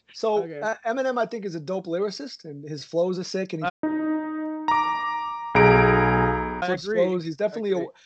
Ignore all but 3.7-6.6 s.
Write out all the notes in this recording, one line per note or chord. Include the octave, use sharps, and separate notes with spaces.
D#4
A#5 D6
B1 G#4 A#5 D7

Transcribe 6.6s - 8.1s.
flips flows. He's definitely a,